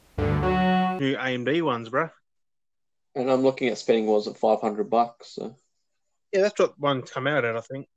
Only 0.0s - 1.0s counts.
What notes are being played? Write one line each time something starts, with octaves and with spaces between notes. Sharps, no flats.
D2 G2 D3
F#3 F#4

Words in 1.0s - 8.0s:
new AMD ones, bro. And I'm looking at spending was at 500 bucks. So. Yeah, that's what one come out at. I think